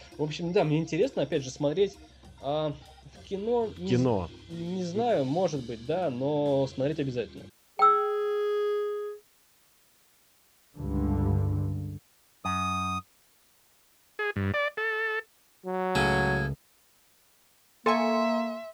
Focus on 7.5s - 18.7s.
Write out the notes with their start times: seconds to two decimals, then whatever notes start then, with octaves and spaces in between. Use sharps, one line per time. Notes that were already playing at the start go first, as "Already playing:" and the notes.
7.79 G#4 G5 E6
10.74 C#2 G2 D3
12.45 F#2 D#6
14.19 G#4
14.36 G2
14.54 D5
14.77 A4
15.65 F#3
15.95 C#2 A2 C#3 C#4 G#6
17.86 A#3 A4 E5 G#5 C6 C#6